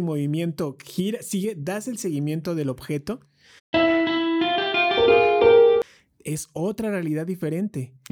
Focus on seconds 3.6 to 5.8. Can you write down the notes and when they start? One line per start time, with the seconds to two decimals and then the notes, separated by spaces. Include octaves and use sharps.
3.74 E4 E5
4.07 E4
4.41 F4
4.58 G4
4.74 F4
4.91 G4
4.97 A#4
5.08 F4 G#4
5.41 G4 A#4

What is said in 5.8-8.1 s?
es otra realidad diferente.